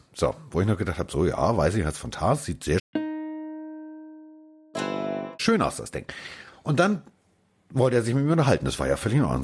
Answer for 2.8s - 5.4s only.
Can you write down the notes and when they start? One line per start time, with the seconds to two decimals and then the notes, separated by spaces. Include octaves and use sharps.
2.95 D#4
4.75 G1 E3 C4 E4